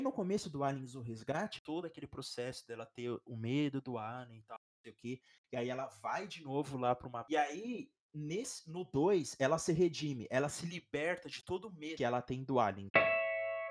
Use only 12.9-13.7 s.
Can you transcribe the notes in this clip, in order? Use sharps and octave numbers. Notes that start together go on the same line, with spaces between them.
C#5 E5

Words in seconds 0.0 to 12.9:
no começo do Aliens o Resgate, todo aquele processo dela ter o medo do Alien e tal, não sei o quê. E aí ela vai de novo lá para uma. E aí, Nesse, no 2, ela se redime, ela se liberta de todo o medo que ela tem do Alien,